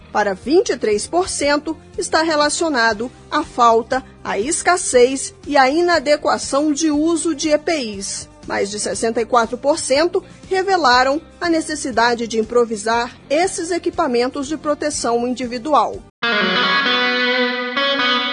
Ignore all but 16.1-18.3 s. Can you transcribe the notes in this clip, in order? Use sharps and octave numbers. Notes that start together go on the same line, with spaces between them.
A#3
G#3
F#3
B3
C#4
B3
C#4
B3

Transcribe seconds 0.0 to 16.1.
para 23% está relacionado à falta, à escassez e à inadequação de uso de EPIs. Mais de 64% revelaram a necessidade de improvisar esses equipamentos de proteção individual.